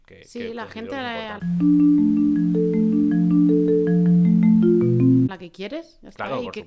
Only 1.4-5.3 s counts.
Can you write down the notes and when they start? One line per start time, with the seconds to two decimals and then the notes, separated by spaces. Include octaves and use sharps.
1.42 F3
1.60 D4
1.80 D4
1.98 A3
2.17 D4
2.36 F3
2.55 A4
2.74 A3
2.93 D4
3.11 F3
3.31 D4
3.49 A4
3.68 A4
3.87 F3
4.06 F3
4.25 A3
4.43 A3
4.63 F4
4.81 B2
5.00 C4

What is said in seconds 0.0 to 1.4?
Que, Sí, que la gente a la, a importante.